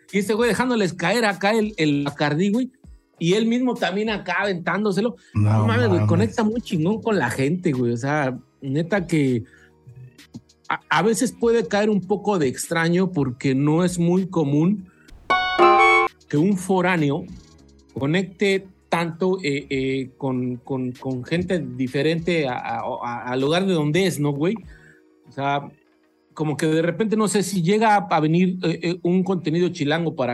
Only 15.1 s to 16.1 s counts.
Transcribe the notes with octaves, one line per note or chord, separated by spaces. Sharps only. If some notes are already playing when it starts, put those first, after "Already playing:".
F#5 C#6
G#3 F4 G5 E6
A4 C#6